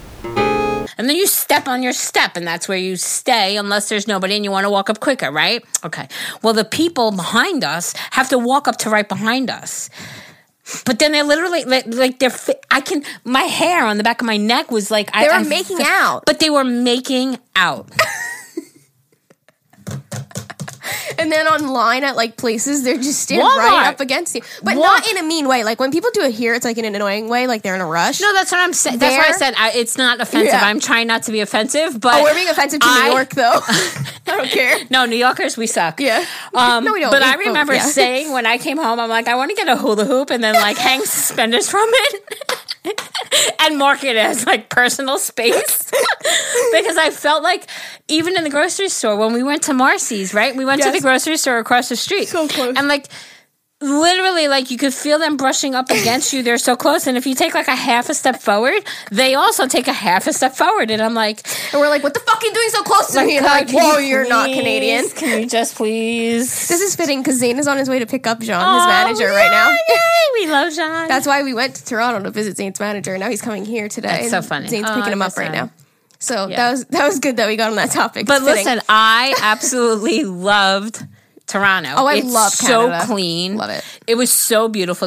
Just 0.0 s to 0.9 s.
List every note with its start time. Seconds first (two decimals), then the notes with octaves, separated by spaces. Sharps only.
0.24 A#2
0.36 C3 A3 D4 G#4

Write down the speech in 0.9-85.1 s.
And then you step on your step, and that's where you stay unless there's nobody and you want to walk up quicker, right? Okay. Well, the people behind us have to walk up to right behind us. But then they're literally like, like they're. I can. My hair on the back of my neck was like I, They were I making out. but they were making out. And then online at like places, they're just standing Walmart. right up against you, but not in a mean way. Like when people do it here, it's like in an annoying way, like they're in a rush. No, that's what I'm saying. That's why I said I, it's not offensive. Yeah. I'm trying not to be offensive, but oh, we're being offensive to I- New York, though. I don't care. No, New Yorkers, we suck. Yeah. Um, No, we don't. But We- I oh, remember yeah. saying when I came home, I'm like, I want to get a hula hoop and then like hang suspenders from it. and mark it as like personal space because I felt like even in the grocery store when we went to Marcy's, right? We went to the grocery store across the street, So close. and like literally, like you could feel them brushing up against you. They're so close, and if you take like a half a step forward, they also take a half a step forward, and I'm like, And we're like, what the fuck are you doing so close to me? And God, they're like, whoa, you are not Canadian. Can you just please? This is fitting because Zane is on his way to pick up Jean, his manager, right now. Yay, we love John. That's why we went to Toronto to visit Zane's manager. Now he's coming here today. That's so funny. Zane's Oh, picking him up right now. So Yeah. that was that was good that we got on that topic. But listen, I absolutely loved Toronto. Oh, I it's love so clean. Love it. It was so beautiful.